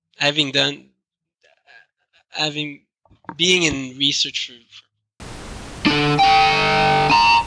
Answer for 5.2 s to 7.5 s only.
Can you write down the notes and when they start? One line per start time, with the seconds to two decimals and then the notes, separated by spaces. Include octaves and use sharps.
5.86 D3 D4
6.19 D3 G5
7.10 G#5 A#5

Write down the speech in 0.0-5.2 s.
having done, having being in research for, for